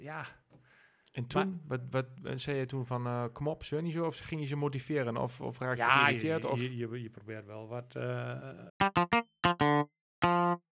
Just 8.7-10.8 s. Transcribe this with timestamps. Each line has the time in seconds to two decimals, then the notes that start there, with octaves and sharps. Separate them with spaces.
8.81 G3
8.97 F3
9.13 A#3
9.45 F3
9.61 D3
10.24 F3